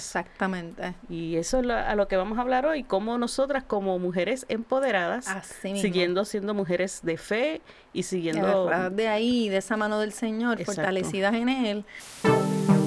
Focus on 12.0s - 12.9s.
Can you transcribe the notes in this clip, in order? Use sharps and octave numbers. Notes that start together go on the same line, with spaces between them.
C3 D#3 G3 A4
D#3 G3